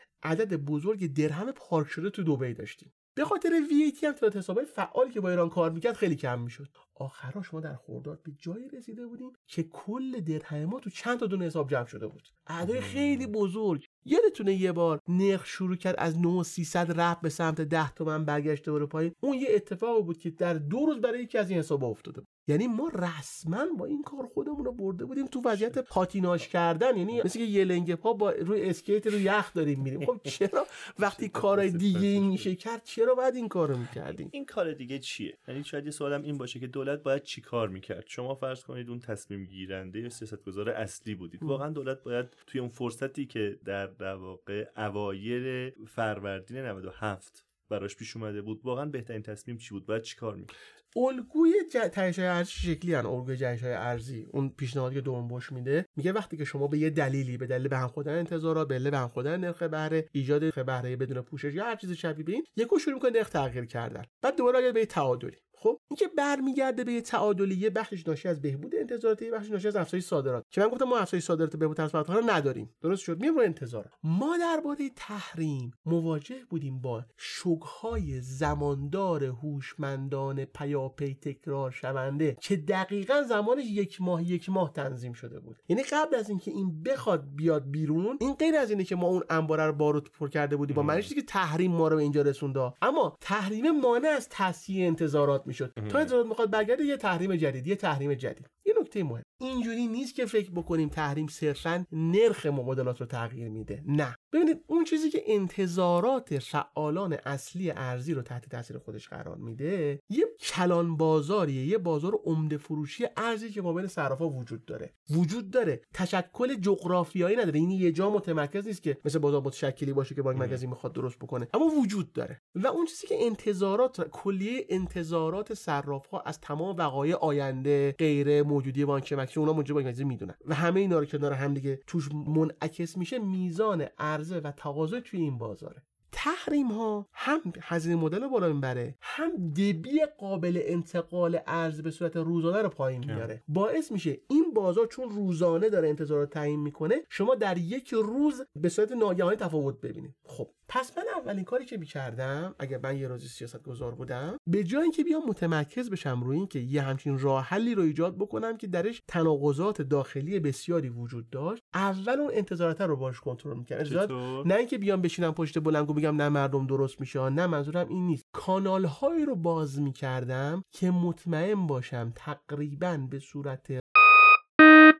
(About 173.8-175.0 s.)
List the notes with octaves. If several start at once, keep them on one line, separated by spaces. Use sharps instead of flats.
D#6
D#4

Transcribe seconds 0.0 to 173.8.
عدد بزرگ درهم پارک شده تو دبی داشتیم. به خاطر VAT هم تعداد حسابای فعالی که با ایران کار می‌کرد خیلی کم می‌شد. آخرا شما در خورداد به جایی رسیده بودیم که کل درهم ما تو چند تا دونه حساب جمع شده بود. اعداد خیلی بزرگ. یادتونه یه بار نرخ شروع کرد از 9300 رفت به سمت 10 تومن برگشته بره پایین. اون یه اتفاقی بود که در دو روز برای یکی از این حساب افتاده بود. یعنی ما رسما با این کار خودمون رو برده بودیم تو وضعیت پاتیناژ کردن. یعنی مثل که یه لنگ پا با روی اسکیت رو یخ داریم میریم. خب چرا وقتی کارهای دیگه میشه کرد چرا باید این کارو می‌کردیم؟ این کار دیگه چیه؟ یعنی شاید یه سوالم این باشه که دولت باید چی کار می‌کرد؟ شما فرض کنید اون تصمیم گیرنده یا سیاستگزار اصلی بودید. واقعا دولت باید توی اون فرصتی که در واقع اوایل فروردین 97 براش پیش اومده بود واقعا بهترین تصمیم چی بود؟ باید چیکار می‌کرد الگوی تهش های ارزی شکلی هن الگوی جهش های ارزی. اون پیشنهادی که بوش میده میگه وقتی که شما به یه دلیلی به دلیل به هم خودن انتظارات به به هم خودن نرخ بهره ایجاد نرخ بهره بدون پوشش یا هر چیز شبیه به این یکو شروع می‌کنه نرخ تغییر کردن. بعد دوباره به تعادلی؟ خب اینکه برمیگرده به یه تعادلی یه بخشش ناشی از بهبود انتظارات یه بخشش ناشی از افزایش صادرات. که من گفتم ما افزایش صادرات بهبود رو نداریم. درست شد؟ میام رو انتظار ما درباره تحریم مواجه بودیم با شوک‌های زماندار هوشمندان پیاپی تکرار شونده که دقیقا زمانش یک ماه یک ماه تنظیم شده بود. یعنی قبل از اینکه این بخواد بیاد بیرون این غیر از اینه که ما اون انباره رو باروت پر کرده بودیم. با معنیش که تحریم ما رو به اینجا رسونده اما تحریم مانع از تصحیح انتظارات می‌شد. تا انتظارات می‌خواد برگرده یه تحریم جدید یه تحریم جدید. یه نکته مهم. اینجوری نیست که فکر بکنیم تحریم صرفا نرخ مبادلات رو تغییر میده. نه. ببینید اون چیزی که انتظارات فعالان اصلی ارزی رو تحت تاثیر خودش قرار میده یه کلان بازاریه یه بازار عمده فروشی ارزی که بین صرافا وجود داره. وجود داره. تشکل جغرافیایی نداره. این یه جا متمرکز نیست که مثل بازار متشکلی باشه که بانک مرکزی می‌خواد درست بکنه. اما وجود داره. و اون چیزی که انتظارات کلیه انتظارات صرافها از تمام وقایع آینده غیر موجودی بانک مرکزی اونا موجود بانک مرکزی می‌دونن. و همه اینا رو کنار هم دیگه توش منعکس میشه میزان عرضه و تقاضا توی این بازاره. تحریم ها هم هزینه مدل بالا می‌بره هم دبی قابل انتقال ارز به صورت روزانه رو پایین میاره. باعث میشه این بازار چون روزانه داره انتظارات تعیین می‌کنه شما در یک روز به صورت ناگهانی تفاوت ببینید. خب پس من اولین کاری که می‌کردم اگر من یه روزی سیاست گذار بودم به جای اینکه بیام متمرکز بشم روی اینکه یه همچین راه حلی رو ایجاد بکنم که درش تناقضات داخلی بسیاری وجود داشت اول اون انتظارات رو باش کنترل می‌کردم. نه اینکه بیام بشینم پشت بلنگو بگم نه مردم درست میشه نه منظورم این نیست. کانال هایی رو باز می‌کردم که مطمئن باشم تقریبا به صورت